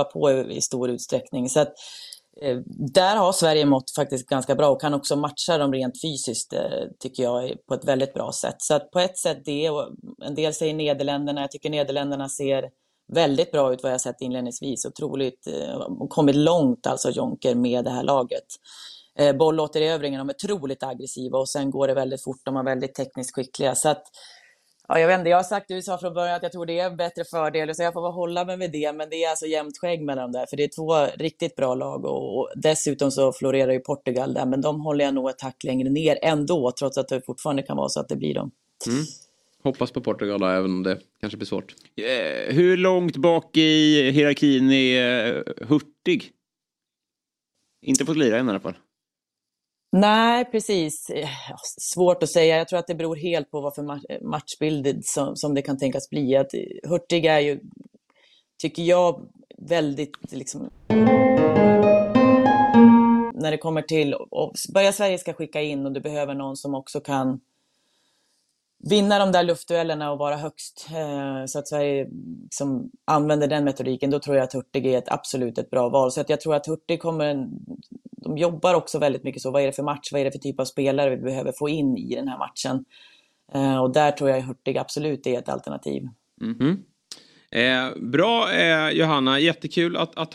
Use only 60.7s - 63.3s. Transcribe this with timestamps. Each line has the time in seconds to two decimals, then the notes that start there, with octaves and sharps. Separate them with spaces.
60.90 A3
61.06 C4
61.37 D#3
61.56 G#3
61.82 D#5
62.15 C4
62.46 G#5
62.74 A#3